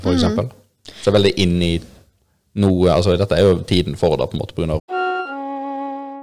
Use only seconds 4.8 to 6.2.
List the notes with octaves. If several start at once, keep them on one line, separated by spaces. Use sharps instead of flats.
F#4 F6
C#4